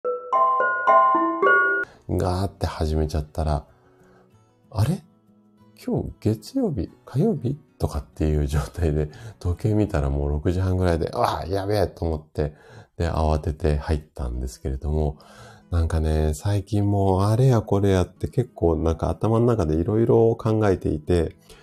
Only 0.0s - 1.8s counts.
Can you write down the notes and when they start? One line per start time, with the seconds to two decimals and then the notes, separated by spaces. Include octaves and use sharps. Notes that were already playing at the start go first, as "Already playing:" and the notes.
0.05 B4
0.33 E5 G5 C6
0.60 C5
0.87 E5 G5 C6
1.15 E4
1.42 G4 C5